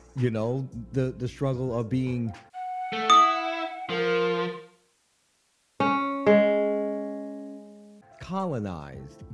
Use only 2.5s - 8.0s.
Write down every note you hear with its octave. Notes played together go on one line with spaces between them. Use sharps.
F#5
A3
E4 D#6
F3 A#4
C#4
G#3